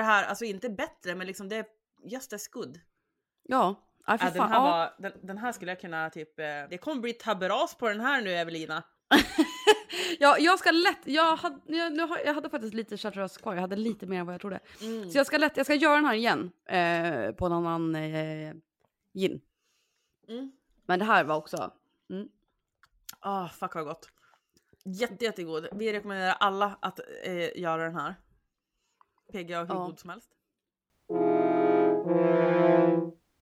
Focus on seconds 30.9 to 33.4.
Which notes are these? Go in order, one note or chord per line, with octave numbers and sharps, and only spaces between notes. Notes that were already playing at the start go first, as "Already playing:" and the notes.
C3 F3 D#4 E4 G#4
E3 F3